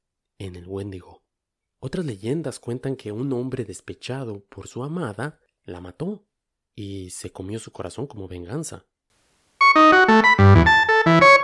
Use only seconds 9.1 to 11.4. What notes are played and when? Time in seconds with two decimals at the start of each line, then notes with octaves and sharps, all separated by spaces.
9.61 C#6
9.76 D#4
9.92 F#4
10.08 A3
10.24 B5
10.39 G2
10.55 E2
10.66 A5
10.89 A4
11.06 E3
11.21 C#5